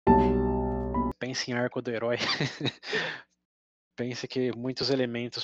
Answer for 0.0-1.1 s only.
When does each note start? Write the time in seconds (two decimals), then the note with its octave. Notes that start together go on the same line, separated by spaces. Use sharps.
0.07 B1 B2 G3 A5
0.94 B2 B5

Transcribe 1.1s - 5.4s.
pensa em arco do herói, pense que muitos elementos